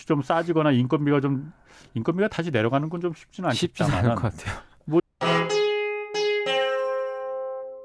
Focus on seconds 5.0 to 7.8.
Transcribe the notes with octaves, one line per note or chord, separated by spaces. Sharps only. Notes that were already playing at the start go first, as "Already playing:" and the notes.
B2 E3 G#3
G#4
G#4
C4